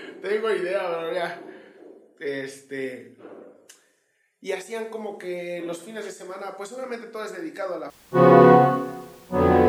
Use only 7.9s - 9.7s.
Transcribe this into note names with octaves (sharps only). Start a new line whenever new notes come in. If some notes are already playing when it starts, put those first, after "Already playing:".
C#3 F3 B3 F#4
F2 D3 F#3 B3